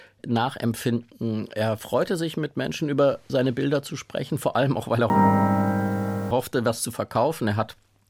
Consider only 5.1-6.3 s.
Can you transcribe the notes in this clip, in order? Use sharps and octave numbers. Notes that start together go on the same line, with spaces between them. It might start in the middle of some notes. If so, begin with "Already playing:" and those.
Already playing: G#2 D#3 G3 C4 A#5